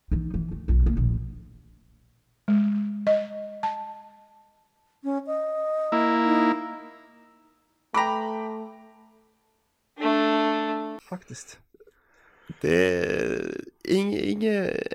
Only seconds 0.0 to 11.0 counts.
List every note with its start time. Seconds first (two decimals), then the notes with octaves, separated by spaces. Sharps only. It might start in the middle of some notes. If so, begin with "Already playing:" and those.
0.11 E3 D#4
0.34 E3
0.51 D2
0.68 B1 F4
0.83 C3 A#3
0.95 D1 A#1
2.48 G#3
3.07 D#5
3.63 A5
5.04 C#4
5.27 D#5
5.92 A#3 E4
6.25 D#4
7.94 A3 B4 G5 A#5 B5 D6
9.99 A3 D4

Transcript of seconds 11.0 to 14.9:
faktiskt. Det är ing, inge,